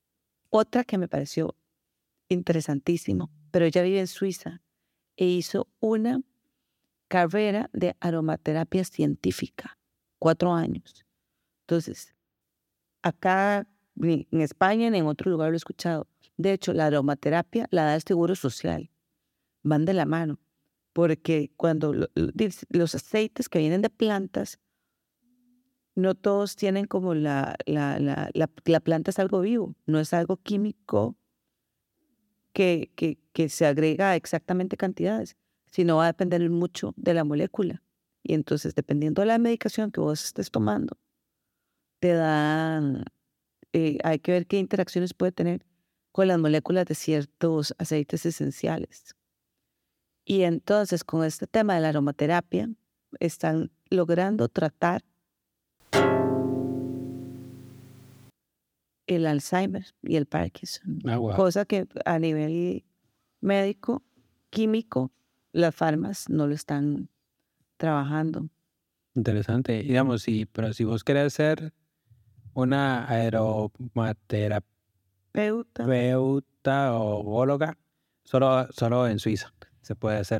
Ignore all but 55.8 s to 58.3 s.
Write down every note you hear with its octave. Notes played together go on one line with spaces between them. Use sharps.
G#2 C3 F3 C#4 F4 E5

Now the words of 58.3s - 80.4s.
el Alzheimer y el Parkinson, guau. cosa que a nivel médico, químico, las farmas no lo están trabajando. Interesante. Y Digamos, sí, pero si vos querés ser una aromaterapeuta Peuta. o bióloga, solo, solo en Suiza se puede hacer.